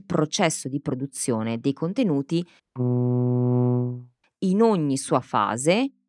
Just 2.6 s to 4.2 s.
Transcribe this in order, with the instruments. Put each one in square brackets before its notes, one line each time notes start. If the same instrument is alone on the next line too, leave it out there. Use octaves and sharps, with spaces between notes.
[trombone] B2